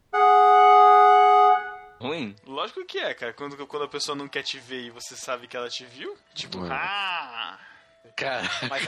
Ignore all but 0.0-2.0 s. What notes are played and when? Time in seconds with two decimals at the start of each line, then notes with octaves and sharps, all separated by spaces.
0.14 G#4 F#5